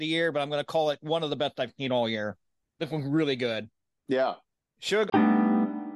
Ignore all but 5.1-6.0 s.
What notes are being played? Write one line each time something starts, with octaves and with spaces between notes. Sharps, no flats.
G3 A3 B3 D4 D#4 G4